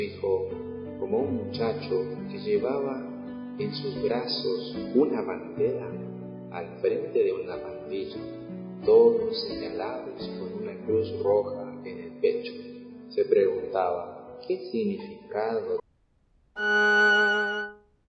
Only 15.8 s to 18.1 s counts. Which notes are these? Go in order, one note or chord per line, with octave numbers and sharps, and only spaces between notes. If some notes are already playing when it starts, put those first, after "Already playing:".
G#3 F#6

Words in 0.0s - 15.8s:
hijo como un muchacho que llevaba en sus brazos una bandera al frente de una pandilla, todos señalados con una cruz roja en el pecho. Se preguntaba, ¿qué significado